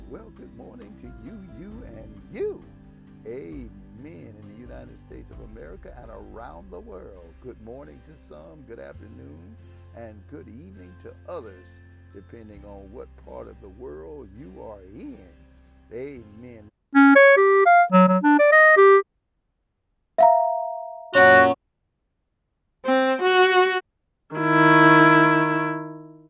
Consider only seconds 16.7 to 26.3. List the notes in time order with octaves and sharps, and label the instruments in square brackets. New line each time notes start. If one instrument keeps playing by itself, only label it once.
[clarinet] C#4
C#5
G4
F5
F#3
F#3
D4
D5
D#5
G4
[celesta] E5 F5 A#5
[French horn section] A#2 C#5 [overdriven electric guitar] C#4 F#5 [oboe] F#4
[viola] C4
F#4
D#3 E4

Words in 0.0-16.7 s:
Well, good morning to you, you, and you. Amen. In the United States of America and around the world. Good morning to some, good afternoon, and good evening to others, depending on what part of the world you are in. Amen.